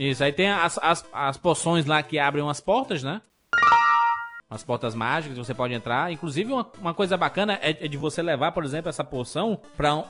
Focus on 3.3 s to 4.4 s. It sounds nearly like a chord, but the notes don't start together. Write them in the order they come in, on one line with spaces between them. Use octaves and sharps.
F6 A#6 D6 E6 A#5